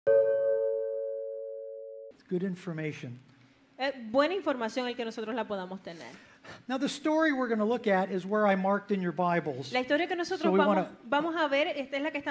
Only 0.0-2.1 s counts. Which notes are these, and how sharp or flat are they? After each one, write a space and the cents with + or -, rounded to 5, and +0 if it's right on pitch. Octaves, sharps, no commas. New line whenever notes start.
A4 +30 C#5 +0